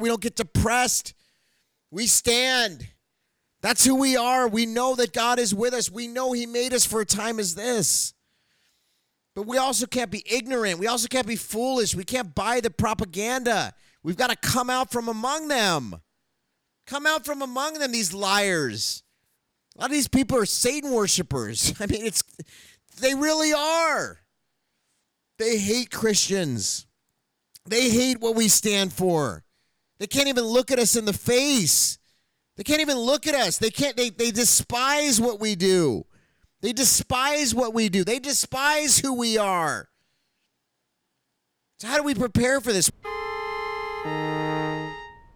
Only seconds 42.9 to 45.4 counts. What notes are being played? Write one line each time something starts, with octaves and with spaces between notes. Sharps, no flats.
G#4 A4 C6
D#3 A#5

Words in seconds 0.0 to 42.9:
We don't get depressed. We stand that's who we are we know that god is with us we know he made us for a time as this but we also can't be ignorant. We also can't be foolish. We can't buy the propaganda. We've got to come out from among them. Come out from among them, these liars. A lot of these people are Satan worshipers. I mean, it's they really are. They hate Christians. They hate what we stand for. They can't even look at us in the face. They can't even look at us. They can't they, they despise what we do. They despise what we do, they despise who we are. So, how do we prepare for this?